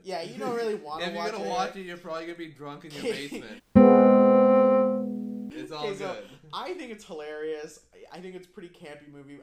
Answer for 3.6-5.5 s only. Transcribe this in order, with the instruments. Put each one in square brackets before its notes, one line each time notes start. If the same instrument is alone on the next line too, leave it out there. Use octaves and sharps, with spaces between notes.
[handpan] G#3 B3 [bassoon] C4